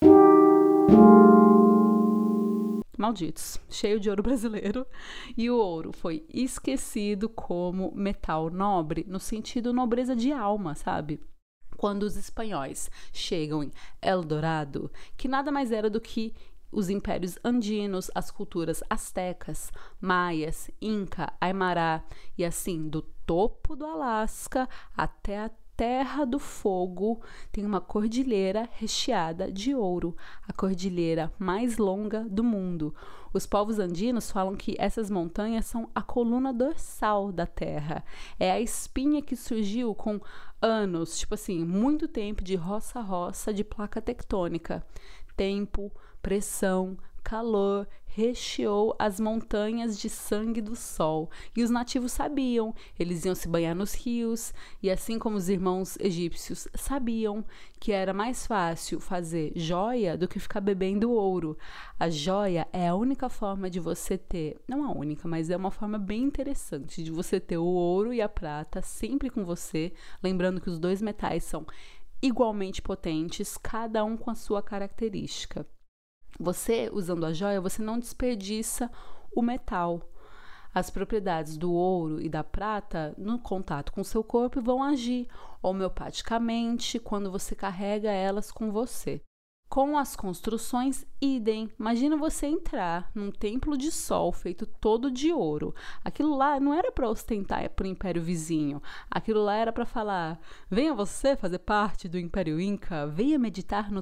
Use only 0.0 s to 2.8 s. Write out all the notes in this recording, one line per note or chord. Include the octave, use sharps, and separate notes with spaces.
D#4 F#4 G4
G3 A3 F4 G#4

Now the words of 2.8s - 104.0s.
malditos, cheio de ouro brasileiro, e o ouro foi esquecido como metal nobre, no sentido nobreza de alma, sabe? Quando os espanhóis chegam em Eldorado, que nada mais era do que os impérios andinos, as culturas astecas, maias, inca, aimará e assim do topo do Alasca até a Terra do Fogo tem uma cordilheira recheada de ouro, a cordilheira mais longa do mundo. Os povos andinos falam que essas montanhas são a coluna dorsal da Terra. É a espinha que surgiu com anos, tipo assim, muito tempo de roça-roça de placa tectônica. Tempo, pressão, calor recheou as montanhas de sangue do sol. E os nativos sabiam, eles iam se banhar nos rios, e assim como os irmãos egípcios sabiam que era mais fácil fazer joia do que ficar bebendo ouro. A joia é a única forma de você ter, não a única, mas é uma forma bem interessante de você ter o ouro e a prata sempre com você, lembrando que os dois metais são igualmente potentes, cada um com a sua característica. Você, usando a joia, você não desperdiça o metal. As propriedades do ouro e da prata, no contato com seu corpo, vão agir homeopaticamente quando você carrega elas com você. Com as construções, idem. Imagina você entrar num templo de sol feito todo de ouro. Aquilo lá não era para ostentar para o império vizinho. Aquilo lá era para falar: venha você fazer parte do império Inca, venha meditar no